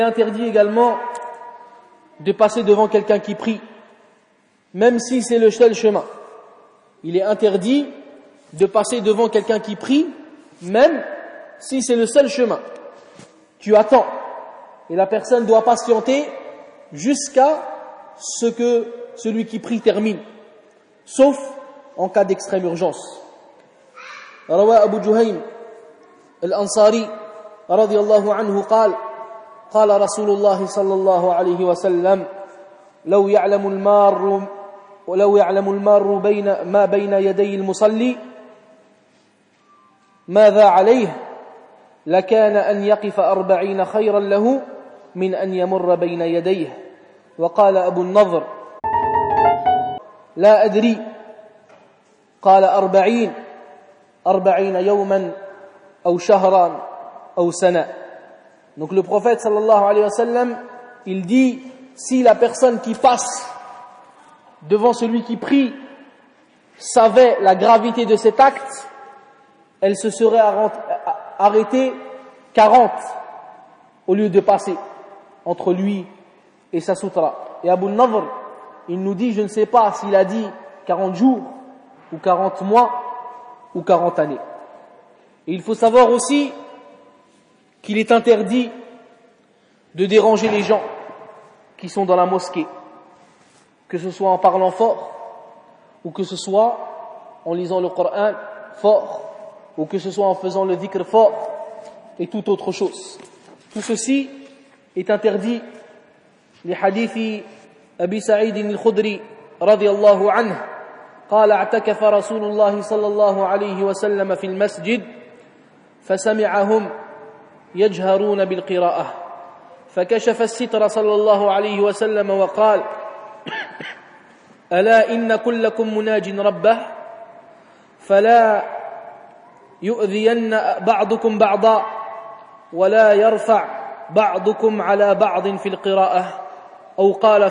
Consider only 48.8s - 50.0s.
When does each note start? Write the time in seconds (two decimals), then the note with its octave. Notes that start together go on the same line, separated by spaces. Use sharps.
48.84 A5
48.93 A#5
49.02 A5
49.14 A#5
49.22 A5
49.30 G#5
49.37 A5
49.45 F5
49.66 F#5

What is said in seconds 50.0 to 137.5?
لا أدري قال أربعين أربعين يوما أو شهرا أو سنة Donc le prophète sallallahu alayhi wa sallam, il dit, si la personne qui passe devant celui qui prie savait la gravité de cet acte, elle se serait arrêtée 40 au lieu de passer entre lui et sa sutra. Et Abu Nadr, il nous dit, je ne sais pas s'il a dit 40 jours, ou 40 mois, ou 40 années. Et il faut savoir aussi qu'il est interdit de déranger les gens qui sont dans la mosquée, que ce soit en parlant fort, ou que ce soit en lisant le Coran fort, ou que ce soit en faisant le dhikr fort, et toute autre chose. Tout ceci est interdit. Hadiths أبي سعيد الخدري رضي الله عنه قال اعتكف رسول الله صلى الله عليه وسلم في المسجد فسمعهم يجهرون بالقراءة. فكشف الستر صلى الله عليه وسلم وقال ألا إن كلكم مناج ربه فلا يؤذين بعضكم بعضا ولا يرفع بعضكم على بعض في القراءة. أو قال